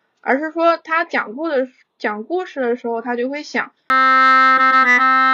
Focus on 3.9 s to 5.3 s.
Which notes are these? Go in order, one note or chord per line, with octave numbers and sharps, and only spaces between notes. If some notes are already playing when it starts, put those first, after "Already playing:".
Already playing: C4
C4
C4
B3
C4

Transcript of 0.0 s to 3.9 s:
而是说他讲故的讲故事的时候，他就会想，